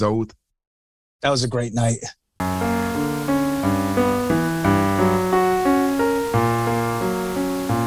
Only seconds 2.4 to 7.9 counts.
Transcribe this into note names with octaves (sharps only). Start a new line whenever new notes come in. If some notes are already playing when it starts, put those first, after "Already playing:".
Already playing: F#2
A#3
D3
C#4
G2
B3
E3
G2
F#3
F#4
C#4
A#4
A#2
A#3
F#3
C#4
A#2